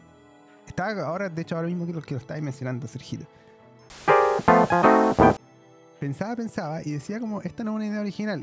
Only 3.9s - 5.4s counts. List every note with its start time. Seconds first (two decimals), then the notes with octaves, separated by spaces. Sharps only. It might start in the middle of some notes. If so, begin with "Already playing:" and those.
4.08 G4 G#4 A#4 C5 D5
4.48 F3 A3 B3 F4
4.70 F3 G#5
4.83 A3 C4 D#4 F#4 D#5
5.19 D#2 A2 B3 G5